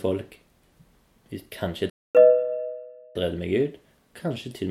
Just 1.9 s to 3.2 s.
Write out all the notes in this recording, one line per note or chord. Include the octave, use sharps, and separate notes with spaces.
B4 D#5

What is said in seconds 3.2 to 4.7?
drevet meg ut. Kanskje til